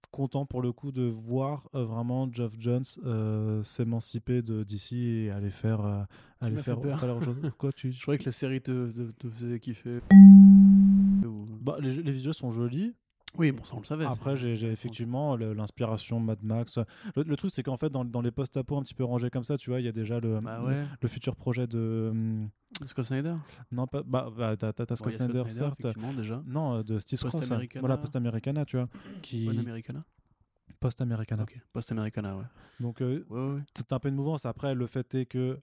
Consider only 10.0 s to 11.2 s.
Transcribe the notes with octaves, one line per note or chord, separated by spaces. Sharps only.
G3